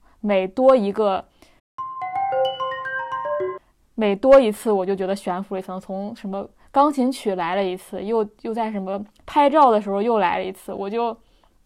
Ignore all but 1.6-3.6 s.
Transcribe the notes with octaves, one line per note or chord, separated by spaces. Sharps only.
C6
F#5
G5
C5
F#7
C6
A#6
G6
A#5
C6
D5
F#4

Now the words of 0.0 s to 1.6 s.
每多一个，